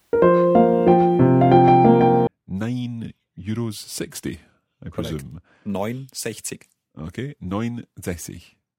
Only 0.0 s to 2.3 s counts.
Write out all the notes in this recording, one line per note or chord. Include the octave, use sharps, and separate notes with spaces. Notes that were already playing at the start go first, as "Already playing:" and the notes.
A#4
F3 C5
A#3 F5
F3 G5
C3
F5
F3 G5
G5
A#3
G5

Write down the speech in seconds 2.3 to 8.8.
nine euros sixty, I presume. 9,60. Okay, nine sechzig.